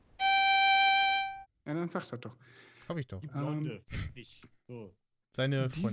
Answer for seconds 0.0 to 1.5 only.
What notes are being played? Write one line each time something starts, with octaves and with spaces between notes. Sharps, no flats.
G5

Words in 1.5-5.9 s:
Ja, dann sagt er doch. Hab ich doch. Die Blonde, fertig. So. Seine Die Freundin.